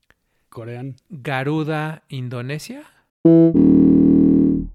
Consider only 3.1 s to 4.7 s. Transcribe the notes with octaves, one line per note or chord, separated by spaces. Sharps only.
E3
D#1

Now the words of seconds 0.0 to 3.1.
Corean, Garuda Indonesia,